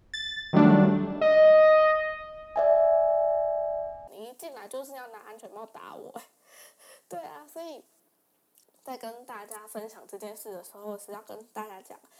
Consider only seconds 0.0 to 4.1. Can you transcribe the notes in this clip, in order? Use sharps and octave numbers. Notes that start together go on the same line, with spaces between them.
A6
D#3 F#3 G3 A3 D4
D#5
D5 E5 G#5